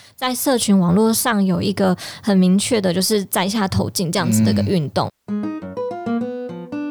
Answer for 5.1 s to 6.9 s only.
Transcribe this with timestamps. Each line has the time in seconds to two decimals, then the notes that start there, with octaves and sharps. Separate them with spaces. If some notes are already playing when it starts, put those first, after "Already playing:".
5.28 G#3
5.43 D#4
5.62 F#2
5.77 B4
5.91 F4
6.06 A#3
6.21 B3
6.49 F3
6.72 D4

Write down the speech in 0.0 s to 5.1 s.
在社群网络上有一个很明确的，就是摘下头巾这样子的一个运动。